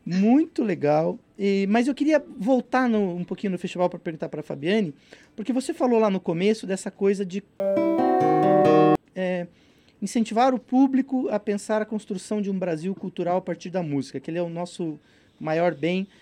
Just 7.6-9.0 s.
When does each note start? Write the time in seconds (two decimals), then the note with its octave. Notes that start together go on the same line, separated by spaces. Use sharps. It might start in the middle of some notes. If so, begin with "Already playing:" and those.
Already playing: G3
7.76 E4
7.98 C4 F#4
8.20 D#3
8.43 G3
8.65 D#3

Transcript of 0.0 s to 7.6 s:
Muito legal. E, mas eu queria voltar no, um pouquinho no festival para perguntar para Fabiane, porque você falou lá no começo dessa coisa de